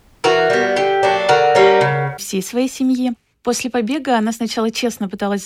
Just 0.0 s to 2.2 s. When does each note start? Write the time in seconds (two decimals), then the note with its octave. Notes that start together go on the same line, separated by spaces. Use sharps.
0.24 E3 F#4 A#4
0.50 G3 B3
0.76 D3 G4
1.03 F#3 A#3 D4
1.29 D3 F#4 A#4
1.55 G3 A#3 C#4
1.81 C#3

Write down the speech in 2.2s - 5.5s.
всей своей семьи. После побега она сначала честно пыталась